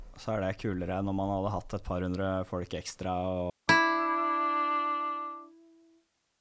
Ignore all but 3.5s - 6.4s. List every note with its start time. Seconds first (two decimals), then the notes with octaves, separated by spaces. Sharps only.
3.69 D4 E4